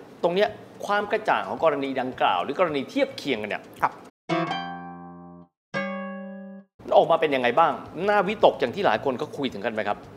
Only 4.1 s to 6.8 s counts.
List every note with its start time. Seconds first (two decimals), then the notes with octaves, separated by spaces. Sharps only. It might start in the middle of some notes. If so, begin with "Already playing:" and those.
4.29 E3 F3 E4 F#4
4.47 F2 G5
5.74 G3 C#5